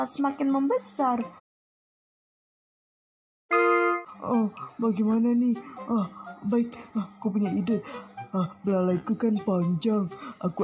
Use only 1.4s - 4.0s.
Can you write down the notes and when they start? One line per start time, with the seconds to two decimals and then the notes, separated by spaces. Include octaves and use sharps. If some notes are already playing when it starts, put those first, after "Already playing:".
3.51 F4 A#4 D#6 C7